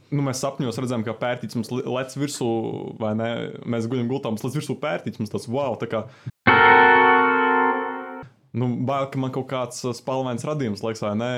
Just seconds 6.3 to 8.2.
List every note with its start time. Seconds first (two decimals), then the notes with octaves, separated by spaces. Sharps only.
6.47 C4 F#4 A4 A#4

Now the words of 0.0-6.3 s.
nu, mēs sapņos redzam, ka pērtiķis mums lec virsū, vai ne? Mēs guļam gultā, mums lec virsū pērtiķis. Mums tas wow, tā kā,